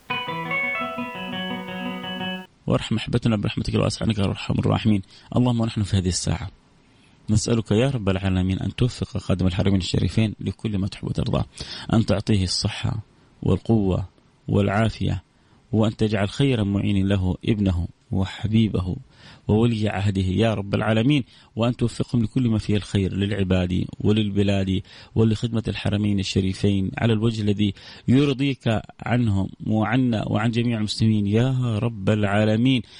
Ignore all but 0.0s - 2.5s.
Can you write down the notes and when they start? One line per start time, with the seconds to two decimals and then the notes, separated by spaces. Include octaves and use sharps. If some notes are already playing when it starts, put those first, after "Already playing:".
0.10 B3 B4
0.28 E3 B4
0.45 B3
0.51 C#5
0.63 B3
0.75 E5
0.81 B3
0.98 B3
1.15 F#3
1.33 F#3
1.50 B3
1.68 F#3
1.85 B3
2.04 F#3
2.20 F#3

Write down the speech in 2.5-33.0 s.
وارحم أحبتنا برحمتك الواسعة إنك ارحم الراحمين. اللهم ونحن في هذه الساعة. نسألك يا رب العالمين أن توفق خادم الحرمين الشريفين لكل ما تحب وترضى. أن تعطيه الصحة والقوة والعافية وأن تجعل خيرا معين له ابنه وحبيبه وولي عهده يا رب العالمين وأن توفقهم لكل ما فيه الخير للعباد وللبلاد ولخدمة الحرمين الشريفين على الوجه الذي يرضيك عنهم وعنا وعن جميع المسلمين يا رب العالمين.